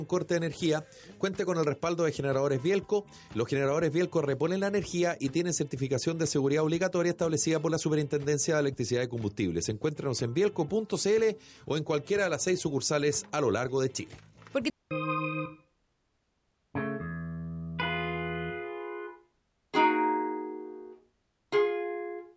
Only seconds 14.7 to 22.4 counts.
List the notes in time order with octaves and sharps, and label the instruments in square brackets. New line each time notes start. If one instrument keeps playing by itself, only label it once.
[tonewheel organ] D#3 C5 D#6
[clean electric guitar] C#3 A3
E2
[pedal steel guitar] F4 G#4 B4
[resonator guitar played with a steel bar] A#3 D#4 F#4 G#4
F4 G#4